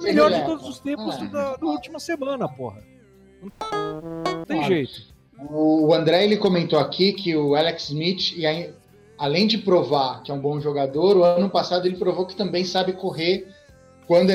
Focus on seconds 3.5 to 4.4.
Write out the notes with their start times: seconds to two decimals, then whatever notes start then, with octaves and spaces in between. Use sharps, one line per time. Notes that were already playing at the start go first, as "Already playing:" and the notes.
3.61 A4
3.72 D#3 G#4
4.02 E3
4.26 F#4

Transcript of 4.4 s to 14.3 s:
tem Claro. jeito. O André ele comentou aqui que o Alex Smith ia além de provar que é um bom jogador, o ano passado ele provou que também sabe correr quando é